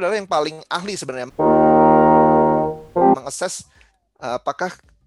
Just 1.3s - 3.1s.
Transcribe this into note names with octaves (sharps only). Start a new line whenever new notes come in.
D#2 D#3 A#3 F4 A#4
A#2 F3 G#3 C4 G4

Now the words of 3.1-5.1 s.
mengakses uh, apakah